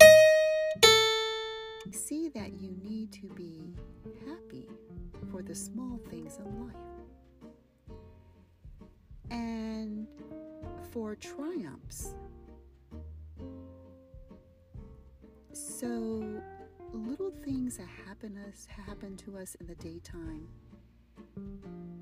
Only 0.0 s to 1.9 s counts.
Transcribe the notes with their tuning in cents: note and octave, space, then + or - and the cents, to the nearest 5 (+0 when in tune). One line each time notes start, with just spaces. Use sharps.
D#5 +10
A4 +5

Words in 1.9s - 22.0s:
see that you need to be happy for the small things in life and for triumphs So, little things that happen us happen to us in the daytime.